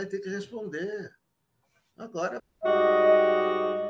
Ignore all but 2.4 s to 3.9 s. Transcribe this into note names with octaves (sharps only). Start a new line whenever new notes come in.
G#2 G3 F#4 D#5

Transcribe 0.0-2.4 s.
ter que responder. Agora